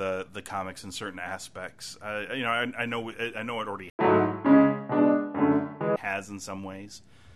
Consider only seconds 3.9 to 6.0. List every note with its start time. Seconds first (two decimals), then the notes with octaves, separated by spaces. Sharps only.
3.99 G#2 F#3 A3 E4
4.45 C#3 G#3 C#4
4.89 B2 G#3 D4
5.34 F#2 D3 A3
5.81 E3 G#3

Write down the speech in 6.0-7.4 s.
has in some ways.